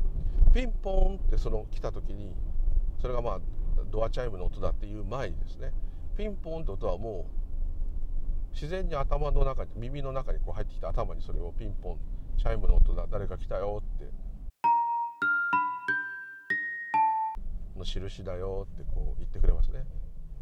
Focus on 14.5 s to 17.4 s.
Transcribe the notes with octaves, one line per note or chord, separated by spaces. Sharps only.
A#5
F6
B5
G6
A#6
A5